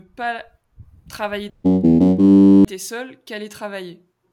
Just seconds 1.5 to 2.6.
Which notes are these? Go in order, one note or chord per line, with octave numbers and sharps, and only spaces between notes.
F#2
E2
F#2
G2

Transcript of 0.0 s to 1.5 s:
pas travailler